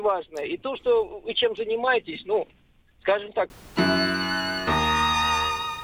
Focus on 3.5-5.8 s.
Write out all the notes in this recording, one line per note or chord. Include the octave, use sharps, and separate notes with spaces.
F#2 E4 F#6
D#2 A#5 D#6